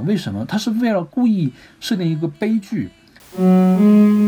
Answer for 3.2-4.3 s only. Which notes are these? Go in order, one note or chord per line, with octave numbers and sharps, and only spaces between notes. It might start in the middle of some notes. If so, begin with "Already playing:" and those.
F#3
G#3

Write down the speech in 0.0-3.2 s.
为什么他是为了故意设定一个悲剧